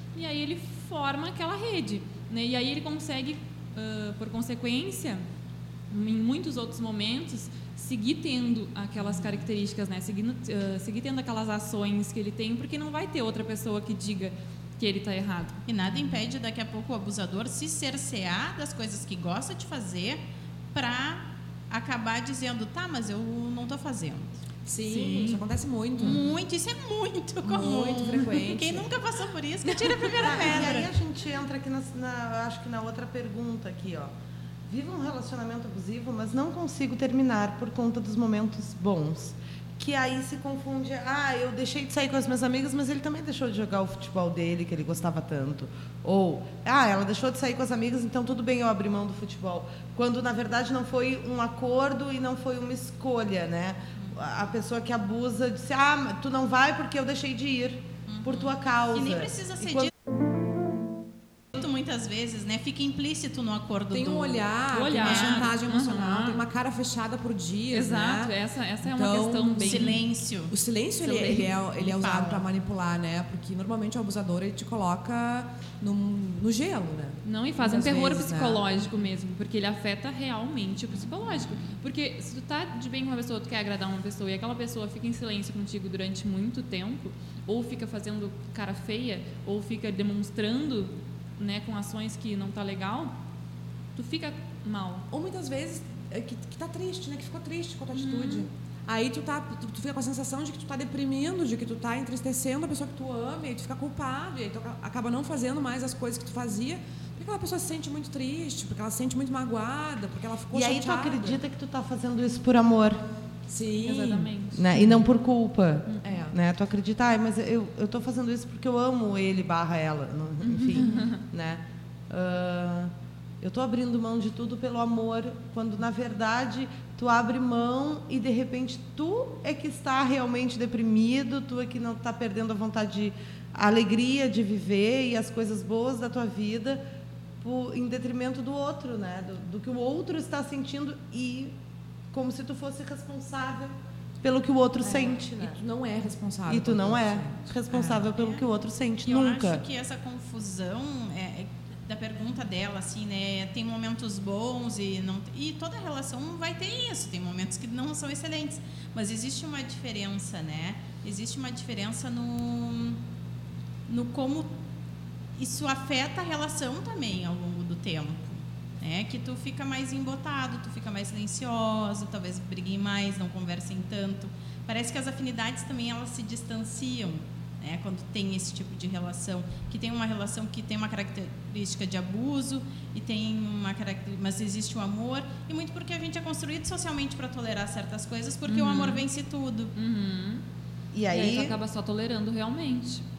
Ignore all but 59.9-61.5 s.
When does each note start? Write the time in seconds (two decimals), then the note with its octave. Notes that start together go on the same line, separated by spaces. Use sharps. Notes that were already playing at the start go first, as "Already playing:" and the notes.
60.07 A#2 F3 A3 C4
60.20 D4
60.34 E4
60.47 E4
60.56 F4
60.65 E4